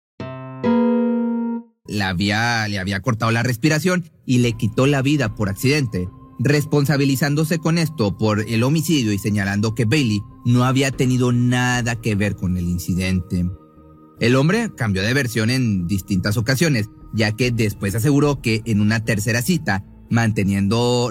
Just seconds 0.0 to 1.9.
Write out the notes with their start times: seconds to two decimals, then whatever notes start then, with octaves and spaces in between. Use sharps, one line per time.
0.20 C3
0.64 A#3 G#4 B4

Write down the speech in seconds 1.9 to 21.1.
le había, le había cortado la respiración y le quitó la vida por accidente, responsabilizándose con esto por el homicidio y señalando que Bailey no había tenido nada que ver con el incidente. El hombre cambió de versión en distintas ocasiones, ya que después aseguró que en una tercera cita, manteniendo